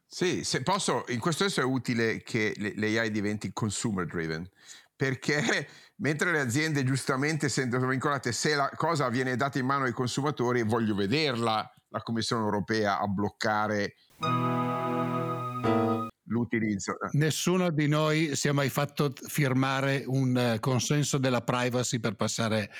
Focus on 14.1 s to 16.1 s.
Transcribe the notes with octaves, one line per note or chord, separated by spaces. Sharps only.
B2 E3 D#6
A2 A#3 E4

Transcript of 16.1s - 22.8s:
l'utilizzo. Nessuno di noi si è mai fatto firmare un eh, consenso della privacy per passare